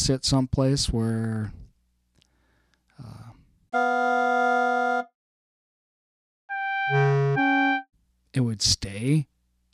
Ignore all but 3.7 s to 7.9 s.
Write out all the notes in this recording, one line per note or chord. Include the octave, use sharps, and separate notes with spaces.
B3 F5
G5
C#3
C#4 G5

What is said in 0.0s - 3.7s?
sit someplace where uh,